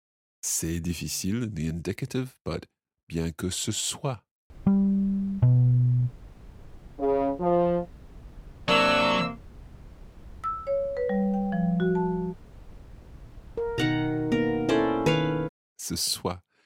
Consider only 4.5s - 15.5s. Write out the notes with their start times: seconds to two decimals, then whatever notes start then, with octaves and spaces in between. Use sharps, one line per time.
4.67 G3
5.42 B2
6.99 C#3
7.40 F3
8.68 C3 F#3 A#3 D4 E6
10.44 E6
10.67 C#5
10.97 B4
11.09 G3
11.34 G5
11.52 F3
11.80 F#4
11.95 A5
13.57 A#4
13.78 B2 D#3 F#5 A#5
14.32 A#3 B3 A#4
14.69 C#4 E4 A4 C5 D5
15.06 D#3 B4 C#5 F5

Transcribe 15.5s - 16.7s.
ce soit,